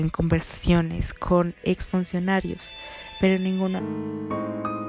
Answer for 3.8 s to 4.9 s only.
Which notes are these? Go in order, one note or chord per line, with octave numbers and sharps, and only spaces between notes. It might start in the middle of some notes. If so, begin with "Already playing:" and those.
Already playing: G#2 D#3 A3
A2 G#3 C4 D#4 C#6
D#6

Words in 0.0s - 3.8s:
en conversaciones con exfuncionarios, pero ninguno